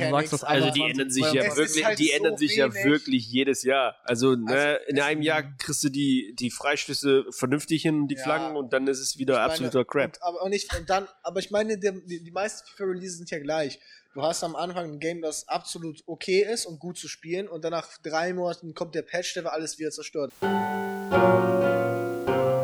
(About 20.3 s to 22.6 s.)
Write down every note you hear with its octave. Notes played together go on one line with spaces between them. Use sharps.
G3 A4 F#5
A#2 F#3 C#4 F4
B3 F4
C3 A#3 C4